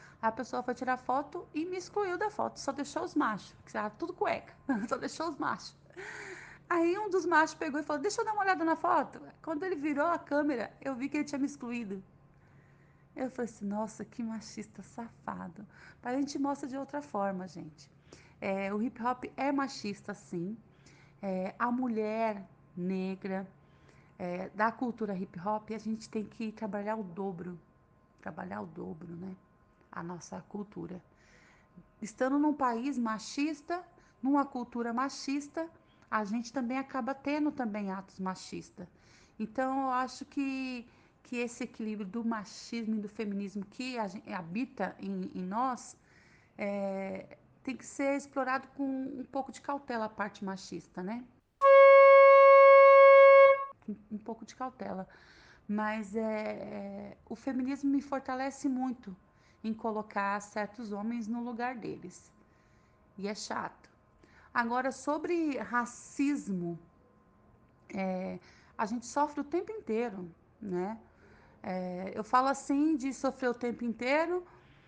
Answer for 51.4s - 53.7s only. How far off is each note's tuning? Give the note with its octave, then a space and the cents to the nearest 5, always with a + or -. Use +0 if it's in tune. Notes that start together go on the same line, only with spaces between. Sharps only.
C#5 -20